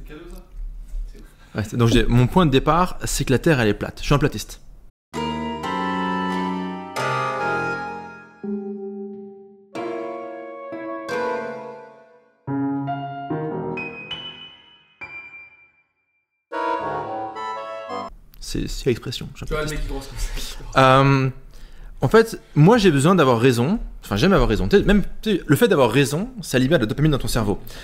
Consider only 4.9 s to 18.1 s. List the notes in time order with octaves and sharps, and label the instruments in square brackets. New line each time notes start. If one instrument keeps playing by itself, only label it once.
[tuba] D#2 [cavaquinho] E4 G#4 A#4
[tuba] F#2 [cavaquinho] G4 A#4 C5 [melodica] A4 A5 B5
[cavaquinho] D#4 E4 G4
[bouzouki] C3 G#3 [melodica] G4 A#4 D#6 [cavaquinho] D5 E5 A5
[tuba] F1 [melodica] A#4 G#5
[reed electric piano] G#3 G4
[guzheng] A#3 [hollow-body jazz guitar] E4 F4 [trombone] C#5
[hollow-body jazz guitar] E4
[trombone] C#3 [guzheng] A3 A#3 C5 [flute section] B4 F5
[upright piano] C#3
F5
D#3
E1
D#7
F#7
D7
[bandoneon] D#4 E4 A#4 B4 C#5
D2 G#2 A3
A2
A4 B5
C#5 E5
G2 B3 C6